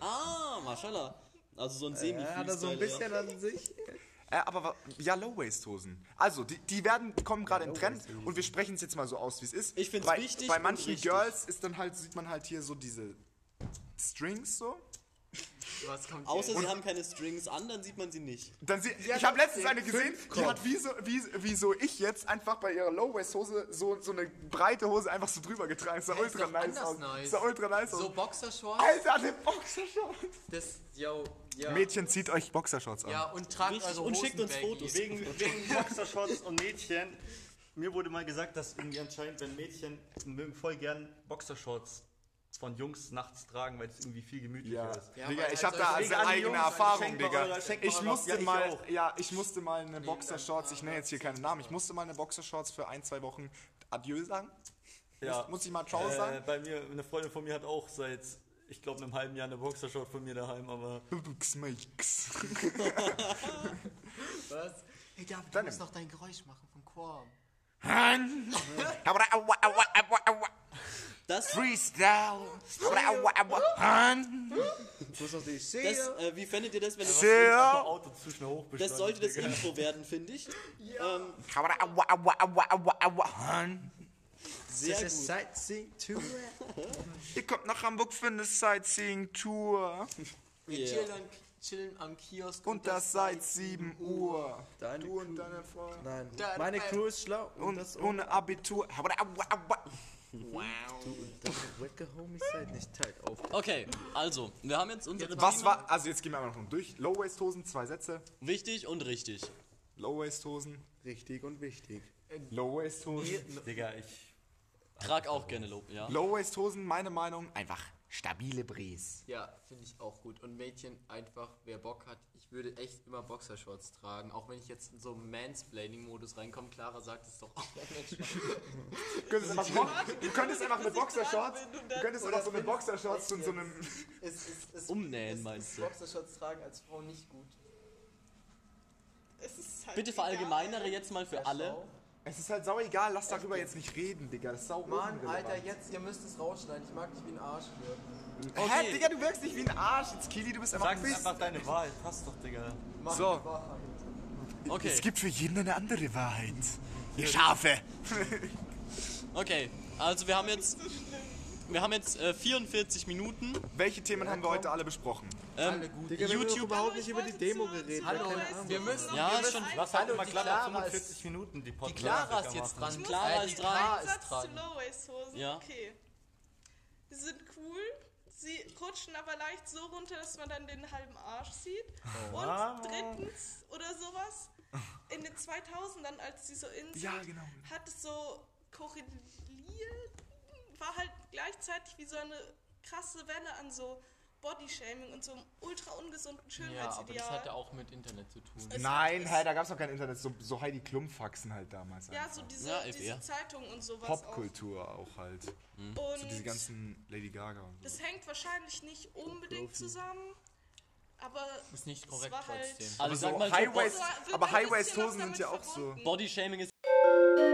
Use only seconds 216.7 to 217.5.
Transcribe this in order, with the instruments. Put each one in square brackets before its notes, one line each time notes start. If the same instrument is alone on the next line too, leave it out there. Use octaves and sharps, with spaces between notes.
[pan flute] C5 [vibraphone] C#5 A5
[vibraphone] F4
[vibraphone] D4 [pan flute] D#5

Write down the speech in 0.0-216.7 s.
Ah, mashallah. Also so ein semi-Freestyle. Ja, hat er so ein bisschen an sich. Äh, aber ja, Low-Waist-Hosen. Also, die, die werden, kommen gerade in Trend und wir sprechen es jetzt mal so aus, wie es ist. Ich find's bei, wichtig Bei manchen. Girls ist dann halt, sieht man halt hier so diese Strings so. Was kommt Außer sie haben keine Strings an, dann sieht man sie nicht. Dann sie, ich habe letztens eine gesehen, die hat wie so, wie, wie so ich jetzt einfach bei ihrer Low-Waist-Hose so, so eine breite Hose einfach so drüber getragen. Das sah Ist ultra nice aus. nice. Sah ultra nice So aus. Boxershorts, Alter, eine Boxershorts. das, yo, ja. Mädchen, zieht euch Boxershorts an. Ja, und tragt Wichtig, eure und schickt uns Fotos. Wegen, wegen Boxershorts und Mädchen. Mir wurde mal gesagt, dass irgendwie anscheinend, wenn Mädchen mögen voll gern Boxershorts von Jungs nachts tragen, weil es irgendwie viel gemütlicher Ja. ist. Ja, Digga, ich habe da also an die eigene Jungs, Erfahrung, Digga. eure- Ich musste Ja, ich mal, auch. ja, ich musste mal eine Boxershorts, ich nenne jetzt hier keine Namen, ich musste mal eine Boxershorts für ein, zwei Wochen Adieu sagen. Ja. Muss, muss ich mal Ciao Äh, sagen? bei mir, eine Freundin von mir hat auch seit, ich glaube, einem halben Jahr eine Boxershort von mir daheim, aber Smikes. Was? Hey, David, du Dann musst noch dein Geräusch machen vom Quam. Das, Freestyle. Das Sehe. äh, wie fändet ihr das, wenn das, Sehr. Auto zu schnell das sollte das Intro werden, finde ich. Ähm, sehr Das ist gut. Sightseeing Tour. Ihr kommt nach Hamburg für eine Sightseeing-Tour. Wir Yeah. chillen, chillen am Kiosk Und das seit 7 Uhr. Deine Du und deine Frau. Nein, Da- meine Crew ist schlau. Und, Und das ohne Abitur. Du und deine Homies seid nicht tight auf. Okay, also, wir haben jetzt unsere Was Themen. war, also jetzt gehen wir einmal noch durch. Low-Waist-Hosen, zwei Sätze. Wichtig und richtig. Low-Waist-Hosen. Richtig und wichtig. Low-Waist-Hosen. Digga, ich. Trag auch gerne Lob, ja. Low-Waist-Hosen, meine Meinung, einfach stabile Bries. Ja, finde ich auch gut. Und Mädchen einfach, wer Bock hat, ich würde echt immer Boxershorts tragen. Auch wenn ich jetzt in so einen Mansplaining-Modus reinkomme. Clara sagt es doch auch. Du könntest einfach, du könntest einfach eine Boxershorts, du könntest einfach so eine Boxershorts zu so einem... es, es, es, Umnähen, es, meinst du? Boxershorts tragen als Frau nicht gut. Es ist halt Bitte egal. verallgemeinere jetzt mal für alle. Es ist halt sau egal, lass darüber jetzt nicht reden, Digga. Das ist sau Mann. Alter, jetzt, ihr müsst es rausschneiden. Ich mag dich wie ein Arsch. Hä, Okay. Digga, du wirkst nicht wie ein Arsch. Jetzt, Kili, du bist einfach Sag ein einfach deine Wahrheit. Passt doch, Digga. So, Okay, es gibt für jeden eine andere Wahrheit. Ihr Schafe. okay. Also wir haben jetzt, wir haben jetzt äh, 44 Minuten. Welche Themen haben wir heute alle besprochen? Alle gut. Digga, wir YouTube- überhaupt Hallo, nicht ich über die Demo geredet. Hallo, wir Hosen müssen- Ja, ein ist schon- Was Hallo, klar Clara nach ist- 45 Minuten die Podcast. Die Clara ist jetzt dran. Clara ist die dran. Clara ist Satz dran. zu Low-Waist-Hosen. Ja. Okay. Die sind cool. Sie rutschen aber leicht so runter, dass man dann den halben Arsch sieht. Oh. Und drittens oder sowas, in den 2000ern, als die so in sind, Ja, genau. hat es so korreliert, war halt gleichzeitig wie so eine krasse Welle an so Bodyshaming und so einem ultra ungesunden Ja, aber Schönheitsideal. das hat ja auch mit Internet zu tun. Es Nein, hat- hä, da gab's noch kein Internet. So, so Heidi Klum-Faxen halt damals. Ja, einfach. so diese, Ja, diese. Zeitungen und sowas Popkultur auch halt. auch. Und So diese ganzen Lady Gaga und so. das hängt wahrscheinlich nicht unbedingt zusammen, aber Ist nicht es korrekt war halt trotzdem. Also ich so Highways- so, So, aber High-Waist-Hosen sind ja auch so- damit Bodyshaming ist